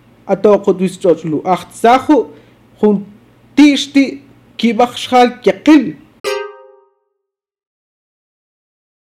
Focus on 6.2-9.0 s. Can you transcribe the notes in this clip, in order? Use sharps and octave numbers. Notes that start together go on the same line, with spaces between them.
G4 G#4 C5 A#5